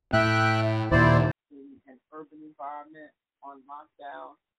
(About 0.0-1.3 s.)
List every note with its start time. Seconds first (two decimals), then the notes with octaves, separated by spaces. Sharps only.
0.13 A2 E5 G5 F#6
0.91 D#2 A#2 E4 C5 D5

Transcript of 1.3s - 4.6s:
in an urban environment on lockdown,